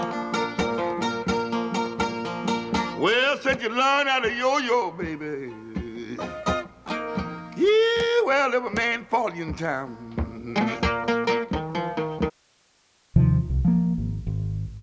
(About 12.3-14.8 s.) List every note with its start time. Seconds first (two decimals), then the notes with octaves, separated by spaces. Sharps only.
13.16 D#2 C3 D#3 F3
13.50 C2
13.65 F3 A#3
13.98 G#1
14.27 G#1